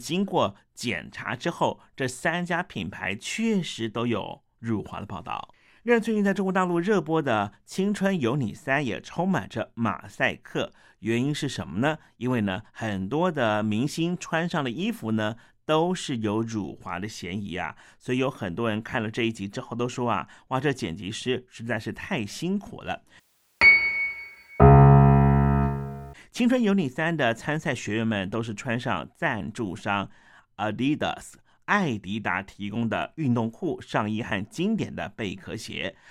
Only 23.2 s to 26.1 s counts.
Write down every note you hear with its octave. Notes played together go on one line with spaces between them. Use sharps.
C#7
C#2